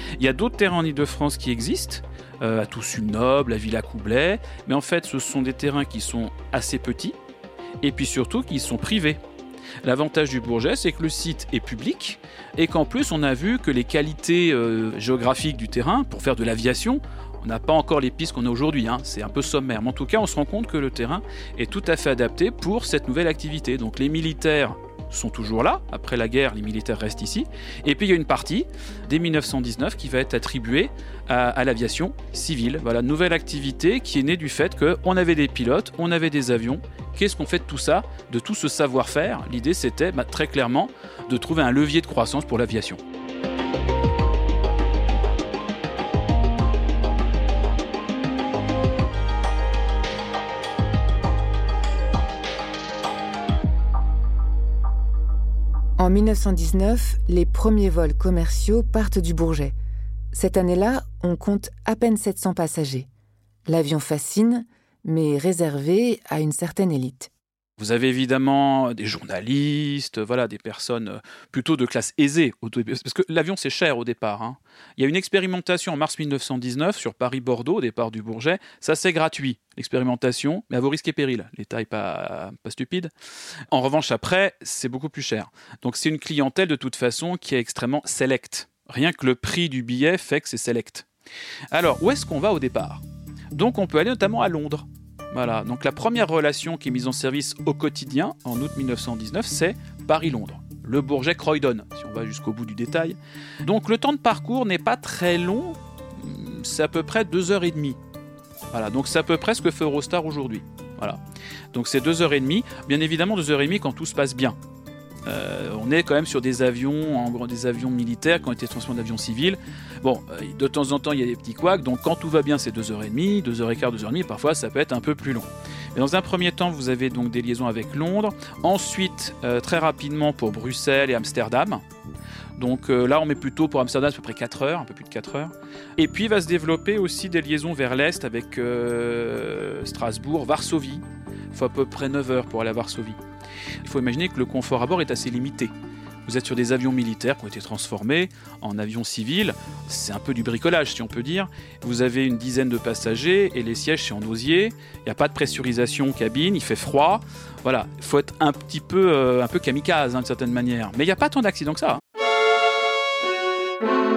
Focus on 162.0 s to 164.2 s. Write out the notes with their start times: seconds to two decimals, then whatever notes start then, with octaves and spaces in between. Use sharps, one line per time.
162.18 A4 C#5 F5
163.22 F#4
163.82 A3 C4 F#4